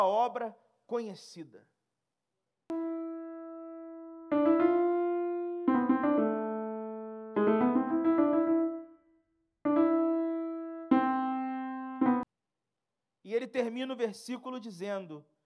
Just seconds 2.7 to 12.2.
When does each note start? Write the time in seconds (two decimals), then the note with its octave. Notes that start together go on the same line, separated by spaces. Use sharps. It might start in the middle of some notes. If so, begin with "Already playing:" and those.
Already playing: E4
4.32 D4
4.45 E4
4.60 F4
5.68 C4
5.74 B3
5.89 C4
6.03 D4
6.18 A3
7.36 G#3
7.47 A3
7.61 B3
7.75 C4
7.90 E4
8.04 E4
8.18 D4
8.33 E4
8.47 E4
9.65 D4
9.76 E4
10.91 C4
12.01 C4
12.06 B3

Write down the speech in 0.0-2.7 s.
obra conhecida.